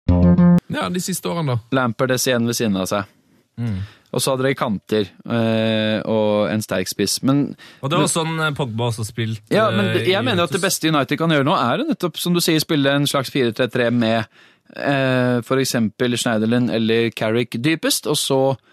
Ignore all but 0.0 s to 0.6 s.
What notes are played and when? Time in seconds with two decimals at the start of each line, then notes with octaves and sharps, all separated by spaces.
0.08 F2
0.23 F3
0.38 F3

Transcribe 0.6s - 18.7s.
Ja, de siste årene, da. Lampard SCN ved siden av seg. Mm. Og så hadde de kanter eh, og en sterk spiss. Men Og det var sånn Pogba også spilte. Ja, men eh, jeg mener at det beste United kan gjøre nå, er å nettopp, som du sier, spille en slags 4-3-3 med eh, for eksempel Schneiderlin eller Carrick dypest, og så